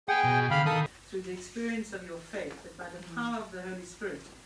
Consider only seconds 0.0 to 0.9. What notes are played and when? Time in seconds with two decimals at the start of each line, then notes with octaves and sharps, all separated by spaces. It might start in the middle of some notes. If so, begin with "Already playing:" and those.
0.09 B3 G#4 F#5 G5
0.24 B2
0.51 D3 F5 B5
0.66 D#3 A4 D#6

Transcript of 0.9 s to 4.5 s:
through the experience of your faith, that by the mm. power of the Holy Spirit